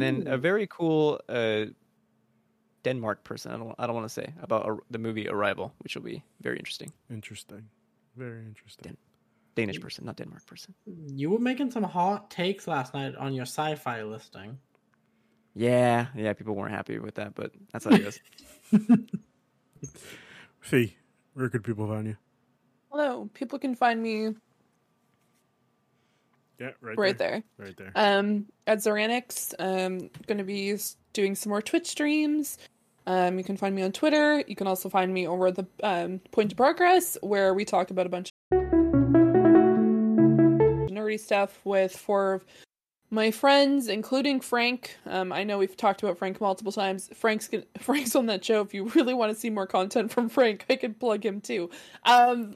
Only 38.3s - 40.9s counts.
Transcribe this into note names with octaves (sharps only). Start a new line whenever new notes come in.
C#2 F#4
E4
B2 C#4
E4
A3 F#4
E4
F#4
A3
C#3 E4
E4
C#2 A4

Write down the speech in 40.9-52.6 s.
of nerdy stuff with four of my friends, including Frank. Um, I know we've talked about Frank multiple times. Frank's gonna, Frank's on that show. If you really want to see more content from Frank, I could plug him too. Um,